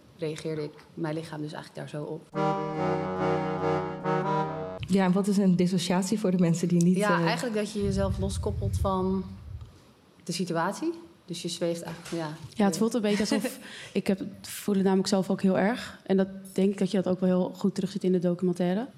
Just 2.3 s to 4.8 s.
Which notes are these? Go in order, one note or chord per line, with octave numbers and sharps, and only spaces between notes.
D#3 G3
D#3
F#2 F#3
F#2
D#3 F#3
F#2
D#3 F#3
D#3
D#3 F#3
D#3 G3
F#2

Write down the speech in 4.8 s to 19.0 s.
Ja, en wat is een dissociatie voor de mensen die niet... ja, eh, eigenlijk dat je jezelf loskoppelt van de situatie. Dus je zweeft eigenlijk, ja. Ja, het voelt een beetje alsof. ik heb, voel het namelijk zelf ook heel erg. En dat denk ik dat je dat ook wel heel goed terugziet in de documentaire.